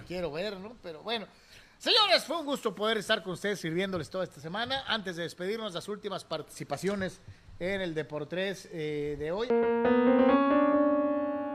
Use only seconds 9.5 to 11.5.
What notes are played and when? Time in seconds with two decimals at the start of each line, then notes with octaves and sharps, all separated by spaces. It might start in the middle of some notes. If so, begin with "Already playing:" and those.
Already playing: A#3
9.63 A#3
9.85 B3
10.07 C4
10.19 C4
10.29 C#4
10.50 D4
10.73 D4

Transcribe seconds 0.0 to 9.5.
te quiero ver, ¿no? Pero bueno. Señores, fue un gusto poder estar con ustedes sirviéndoles toda esta semana. Antes de despedirnos, las últimas participaciones en el Deportes eh, de hoy.